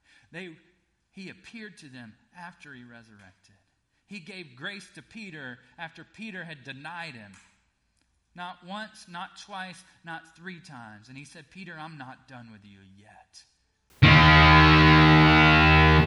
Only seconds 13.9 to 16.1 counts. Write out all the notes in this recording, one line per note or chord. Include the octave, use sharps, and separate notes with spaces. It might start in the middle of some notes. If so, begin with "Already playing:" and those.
D#3 A#3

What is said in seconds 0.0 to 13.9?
They, he appeared to them after he resurrected. He gave grace to Peter after Peter had denied him. Not once, not twice, not three times. And he said, Peter, I'm not done with you yet.